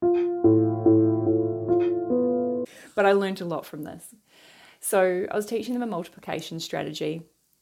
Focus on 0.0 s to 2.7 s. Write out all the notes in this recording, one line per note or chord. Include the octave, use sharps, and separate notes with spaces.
F4
A2
A2
A2
F4
B3